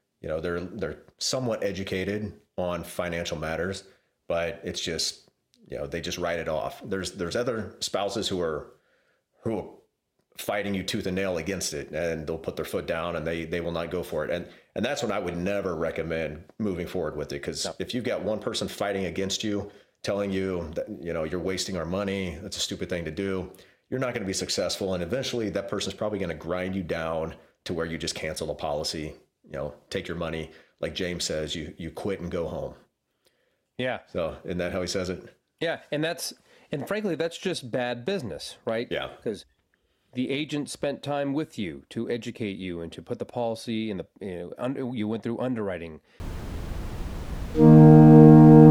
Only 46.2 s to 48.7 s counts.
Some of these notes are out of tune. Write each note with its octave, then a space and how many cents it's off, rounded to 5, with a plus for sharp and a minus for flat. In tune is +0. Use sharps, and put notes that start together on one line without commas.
D#3 -15 A#3 +0